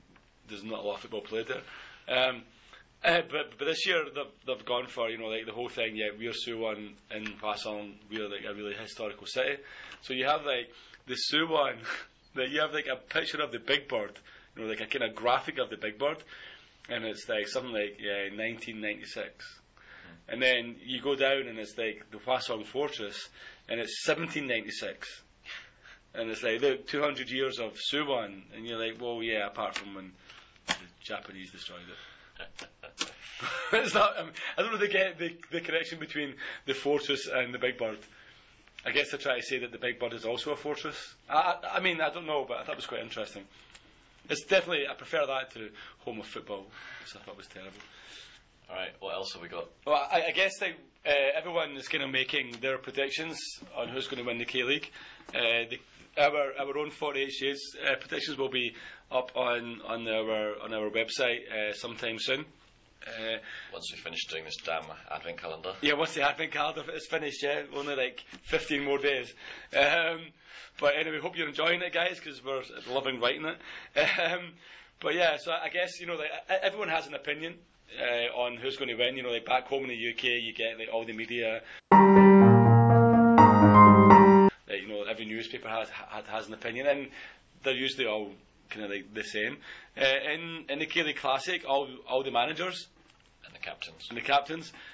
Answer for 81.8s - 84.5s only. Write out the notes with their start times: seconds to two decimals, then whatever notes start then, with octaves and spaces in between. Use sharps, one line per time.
81.91 G3 A#5
82.16 G3
82.41 A#2
82.65 A#2
82.90 A#3
83.13 A#3
83.37 G#2 A#5
83.62 G#2
83.74 C6
83.87 G3
84.10 G3 A#5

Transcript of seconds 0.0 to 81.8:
there's not a lot of football played there. Um, uh, but but this year they've, they've gone for you know like the whole thing. Yeah, we're Suwon in Hwaseong. We're like a really historical city. So you have like the Suwon. that you have like a picture of the Big Bird. You know, like a kind of graphic of the Big Bird, and it's like something like yeah, 1996. And then you go down and it's like the Hwaseong Fortress, and it's 1796. And it's like, look, 200 years of Suwon. And you're like, well, yeah, apart from when the Japanese destroyed it. it's not, I, mean, I don't know they get the, the connection between the fortress and the Big Bird. I guess they're trying to say that the Big Bird is also a fortress. I, I, I mean, I don't know, but I thought it was quite interesting. It's definitely, I prefer that to home of football, which I thought was terrible. All right. What else have we got? Well, I, I guess like, uh, everyone is kind of making their predictions on who's going to win the K League. Uh, the, our our own 48 Shades uh, predictions will be up on on our on our website uh, sometime soon. Uh, Once we finish doing this damn advent calendar. yeah, once the advent calendar is finished, yeah, only like 15 more days. Um, but anyway, hope you're enjoying it, guys, because we're loving writing it. Um, but yeah, so I guess you know, like everyone has an opinion. Uh, on who's going to win, you know, like back home in the UK, you get like all the media,